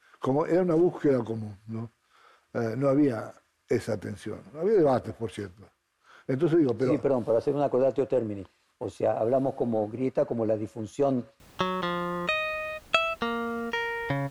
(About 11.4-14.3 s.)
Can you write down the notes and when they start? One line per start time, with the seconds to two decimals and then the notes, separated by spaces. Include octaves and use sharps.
11.61 F#3
11.83 F3
12.29 D#5
12.94 E5
13.22 A#3
13.73 A#4
14.10 C#3